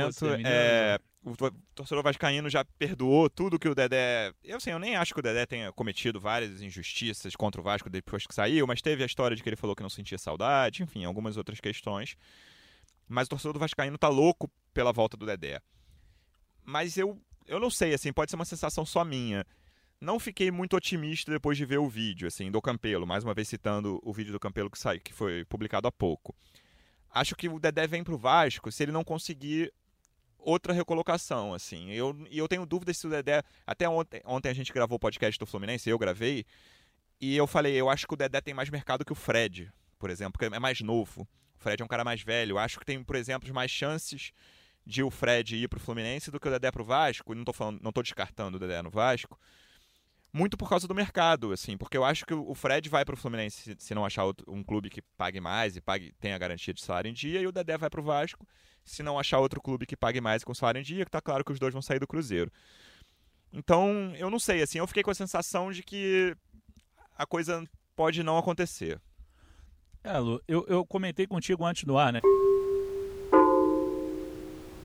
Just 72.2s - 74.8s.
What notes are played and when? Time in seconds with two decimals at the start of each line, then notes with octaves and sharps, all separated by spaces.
72.24 G4
73.32 D#4 F4 F#4 A4 C5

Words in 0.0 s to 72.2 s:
momento. você, menino é, o to- torcedor vascaíno já perdoou tudo que o Dedé... Eu, assim, eu nem acho que o Dedé tenha cometido várias injustiças contra o Vasco depois que saiu, mas teve a história de que ele falou que não sentia saudade, enfim, algumas outras questões. Mas o torcedor do vascaíno tá louco pela volta do Dedé. Mas eu, eu não sei, assim, pode ser uma sensação só minha. Não fiquei muito otimista depois de ver o vídeo, assim, do Campelo, mais uma vez citando o vídeo do Campelo que saiu, que foi publicado há pouco. Acho que o Dedé vem pro Vasco se ele não conseguir outra recolocação, assim. Eu, e eu tenho dúvidas se o Dedé. Até ontem, ontem a gente gravou o podcast do Fluminense, eu gravei, e eu falei, eu acho que o Dedé tem mais mercado que o Fred, por exemplo, porque é mais novo. O Fred é um cara mais velho. Acho que tem, por exemplo, mais chances de o Fred ir pro Fluminense do que o Dedé pro Vasco. Não tô falando, não tô descartando o Dedé no Vasco. Muito por causa do mercado, assim, porque eu acho que o Fred vai pro Fluminense se, não achar outro- um clube que pague mais e pague, tenha garantia de salário em dia, e o Dedé vai pro Vasco se não achar outro clube que pague mais com salário em dia, que tá claro que os dois vão sair do Cruzeiro. Então, eu não sei, assim, eu fiquei com a sensação de que a coisa pode não acontecer. É, Lu, eu, eu comentei contigo antes do ar, né?